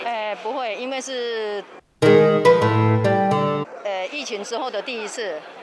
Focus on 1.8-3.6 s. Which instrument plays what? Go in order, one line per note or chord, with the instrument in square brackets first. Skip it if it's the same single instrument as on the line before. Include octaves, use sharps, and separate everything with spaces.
[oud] D#3 G#3
F3 B4
A2
G3
D3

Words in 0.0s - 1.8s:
哎，不会，因为是